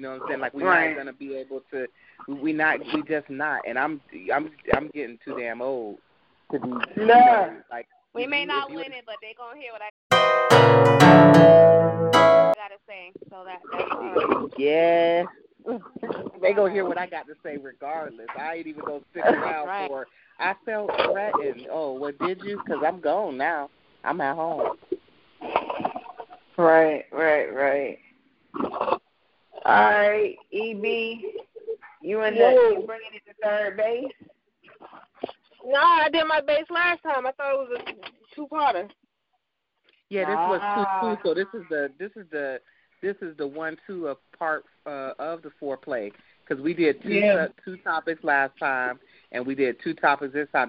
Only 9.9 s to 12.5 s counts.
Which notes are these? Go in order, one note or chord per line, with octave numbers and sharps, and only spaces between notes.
F#4 B4 C5 D#5 G5
A#2 C#3 B4 F#5 G#5 A#5
B4
A2 D3 F3 F#3 E4
E3
C#4 E4 G#4 F#5 B5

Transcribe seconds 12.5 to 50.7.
gotta say. So that that's. Yeah. they gonna hear what I got to say regardless. I ain't even gonna stick around Right. for. I felt threatened. Oh, well, did you? Because I'm gone now. I'm at home. Right, right, right. All right, EB, you and Whoa. that you bringing it to third base? No, I did my base last time. I thought it was a two parter. Yeah, this was Ah. two two. So this is the this is the this is the one two of part uh, of the foreplay because we did two Yeah. uh, two topics last time and we did two topics this time.